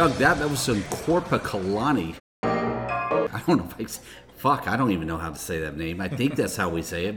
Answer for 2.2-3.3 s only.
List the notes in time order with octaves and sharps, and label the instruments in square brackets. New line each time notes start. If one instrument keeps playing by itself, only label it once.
[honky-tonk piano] A#1 A#3 D4 G4 D#5
B1 G#4
F5 C6 D6 G#6 D#7
E3 A3 D#4 A#4 C#5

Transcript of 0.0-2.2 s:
Well, I hope you dug that. That was some Korpiklaani.